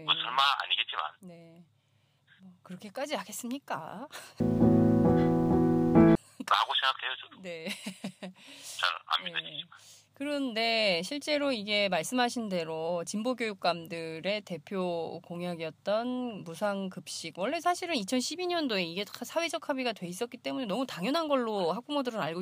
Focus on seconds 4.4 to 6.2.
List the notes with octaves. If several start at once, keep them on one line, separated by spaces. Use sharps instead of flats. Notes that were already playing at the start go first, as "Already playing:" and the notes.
Already playing: A2 E3 B3 F#4
A2 E3 B3 F#4
E3 B3 F#4
E3 B3 F#4
E3 A3 E4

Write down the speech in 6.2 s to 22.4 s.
라고 생각해요, 저도. 네. 잘안 네. 믿어지지만. 그런데 실제로 이게 말씀하신 대로 진보 교육감들의 대표 공약이었던 무상급식. 원래 사실은 2012년도에 이게 다 사회적 합의가 돼 있었기 때문에 너무 당연한 걸로 학부모들은 알고